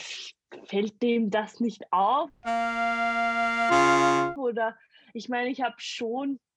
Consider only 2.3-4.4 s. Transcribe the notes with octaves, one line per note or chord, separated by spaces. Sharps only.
A#3 F5
C#3 F4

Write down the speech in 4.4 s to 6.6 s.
Oder ich meine, ich habe schon